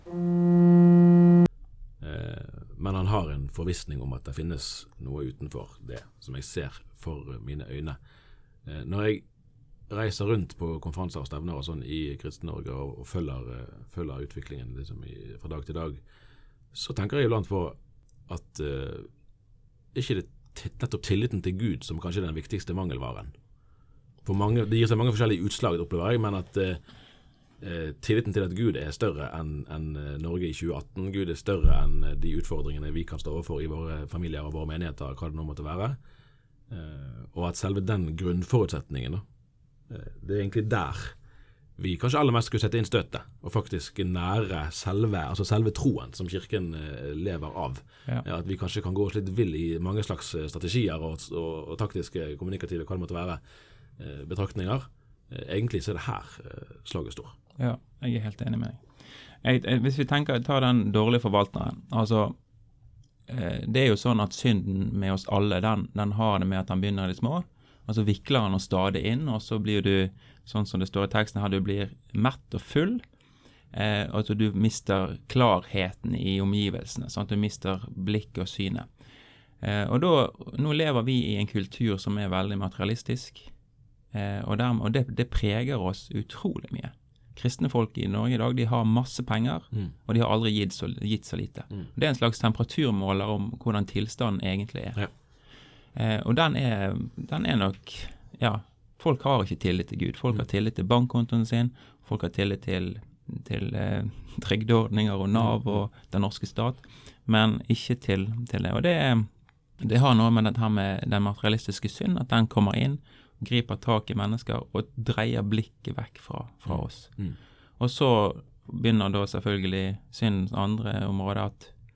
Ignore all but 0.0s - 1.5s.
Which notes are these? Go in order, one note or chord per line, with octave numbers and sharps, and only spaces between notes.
F3